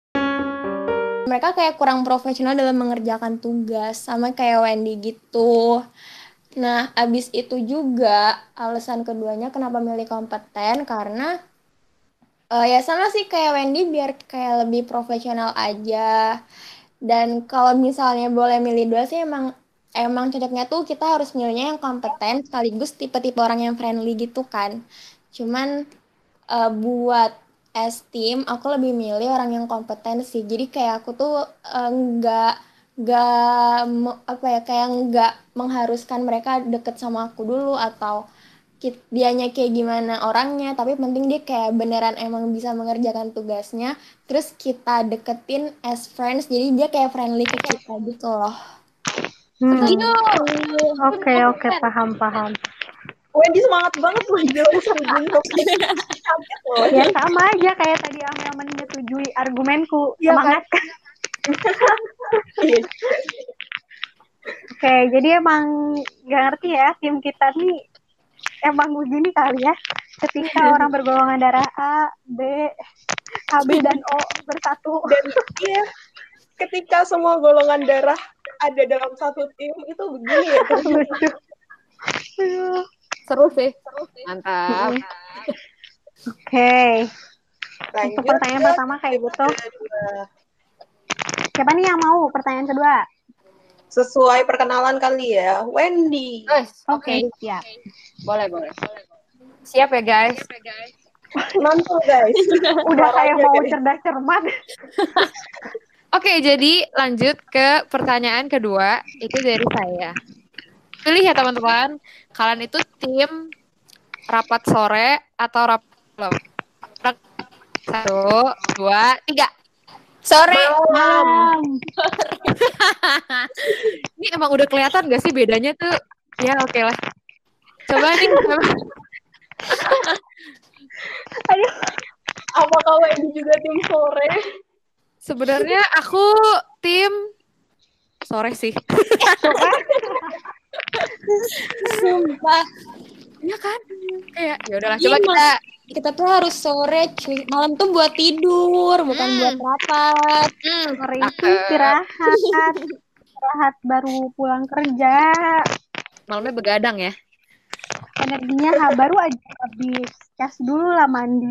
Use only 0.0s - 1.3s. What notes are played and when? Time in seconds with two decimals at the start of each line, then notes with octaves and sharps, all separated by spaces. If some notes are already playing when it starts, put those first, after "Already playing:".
0.15 C#4
0.39 C#4
0.64 G3
0.88 A#4